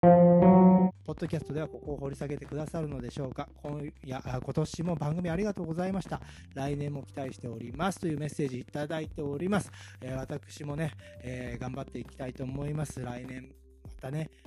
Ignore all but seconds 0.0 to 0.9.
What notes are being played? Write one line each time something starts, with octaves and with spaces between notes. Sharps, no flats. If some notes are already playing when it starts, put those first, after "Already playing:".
F3
F#3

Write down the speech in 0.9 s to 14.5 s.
ポッドキャストではここを掘り下げてくださるのでしょうか今夜、今年も番組ありがとうございました。来年も期待しておりますというメッセージいただいております。えー、私もね、えー、頑張っていきたいと思います。来年またね、